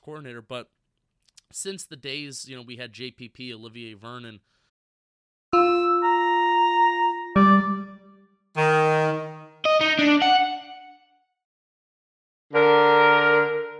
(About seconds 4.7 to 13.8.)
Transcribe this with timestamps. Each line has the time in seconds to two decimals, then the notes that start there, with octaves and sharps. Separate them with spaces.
5.53 F4 E6
6.03 A#5
7.36 G3 D5
8.57 D#3
9.66 D#5
9.81 D#4
9.99 D4
10.22 F#5
12.54 D3 A#4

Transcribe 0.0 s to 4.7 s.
coordinator, but since the days, you know, we had JPP, Olivier Vernon,